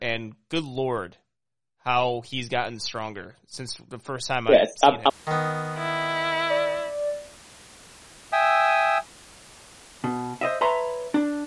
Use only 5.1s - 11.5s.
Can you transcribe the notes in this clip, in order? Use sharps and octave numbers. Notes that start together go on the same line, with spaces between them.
D#3 B3
E4
D5
E5 G5 G#5 D#6 E6
B2
C5 D#5 E5
B4 C#5 E5 A5 A#5 C6
D4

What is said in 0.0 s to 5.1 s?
And good lord, how he's gotten stronger since the first time Yeah, I've seen I'm.